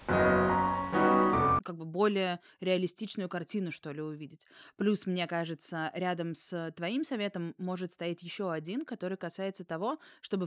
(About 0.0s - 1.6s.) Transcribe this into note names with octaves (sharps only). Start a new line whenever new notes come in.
F#1 F#3 B3 D#5
C#4 A#5
G3 B3 C#4 D#4 F#4
F1 A3 D6